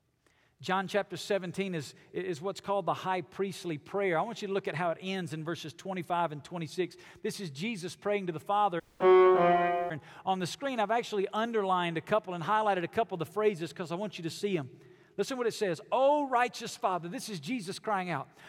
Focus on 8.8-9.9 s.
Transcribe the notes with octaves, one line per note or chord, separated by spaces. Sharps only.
F#3
F3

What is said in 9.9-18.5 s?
And on the screen, I've actually underlined a couple and highlighted a couple of the phrases because I want you to see them. Listen what it says. Oh, righteous Father, this is Jesus crying out.